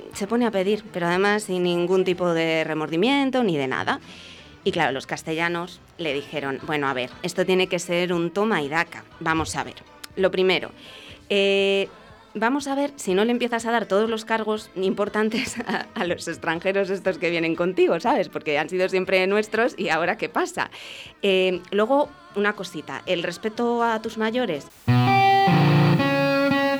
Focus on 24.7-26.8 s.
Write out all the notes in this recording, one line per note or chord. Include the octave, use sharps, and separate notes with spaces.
B2
G4
D3 F3
C#4
C#4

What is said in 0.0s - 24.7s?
se pone a pedir, pero además sin ningún tipo de remordimiento ni de nada. Y claro, los castellanos le dijeron, bueno, a ver, esto tiene que ser un toma y daca. Vamos a ver. Lo primero, eh, vamos a ver si no le empiezas a dar todos los cargos importantes a, a los extranjeros estos que vienen contigo, ¿sabes? Porque han sido siempre nuestros y ahora qué pasa. Eh, luego, una cosita, el respeto a tus mayores.